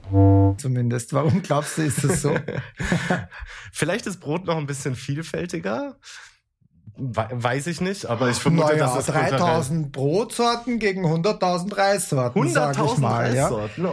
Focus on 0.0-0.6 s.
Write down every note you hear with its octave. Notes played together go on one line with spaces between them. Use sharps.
G2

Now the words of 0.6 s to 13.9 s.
zumindest. Warum glaubst du, ist das so? Vielleicht ist Brot noch ein bisschen vielfältiger. Weiß ich nicht, aber ich vermute, naja, dass das 3000 Brotsorten gegen 100.000 Reissorten, 100.000 Reissorten, ja.